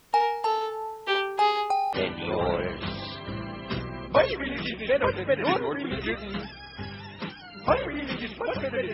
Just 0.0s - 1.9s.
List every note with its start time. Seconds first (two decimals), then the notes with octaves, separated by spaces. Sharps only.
0.13 A#4 G#5
0.44 A4 A5
1.07 G4
1.38 G#4 G#5
1.70 G5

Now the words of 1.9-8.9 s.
than yours. My religion's better than your religion. My religion's much better